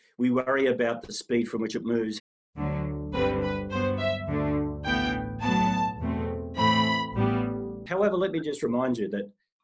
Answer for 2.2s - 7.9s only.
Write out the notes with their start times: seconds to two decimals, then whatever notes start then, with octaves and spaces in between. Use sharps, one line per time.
2.56 D2 D3 F#3
3.13 G1 G2 D3 G3 C4 B4
3.42 B4
3.71 G2 F#3 B3 C5
3.99 E5
4.28 D2 D3 A3
4.85 A1 A2 E3 B3 G5
5.43 B1 A2 F#3 B3 A5
6.00 E2 B2 A3 C4
6.57 A2 E3 A3 C4 B5
7.15 A1 A2 G3 B3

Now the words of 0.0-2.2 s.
we worry about the speed from which it moves.